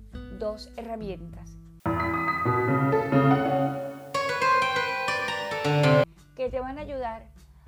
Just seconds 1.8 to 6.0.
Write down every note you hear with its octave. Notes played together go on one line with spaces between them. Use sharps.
E2
B6
D#6
B6
B2
C#3
A4
C#3
F#5
C#4
C#5
B4
C5
G5
B4
D5
A#5
A4
D3
C3